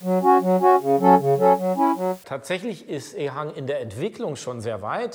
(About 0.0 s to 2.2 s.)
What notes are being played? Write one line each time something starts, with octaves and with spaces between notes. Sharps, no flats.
F#3
C#4 F#4
F#3
C#4 F#4
C#3
F#3 C#4 A4
C#3
F#3 C#4 A4
F#3
C#4 E4
F#3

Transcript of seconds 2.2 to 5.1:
Tatsächlich ist Ehang in der Entwicklung schon sehr weit.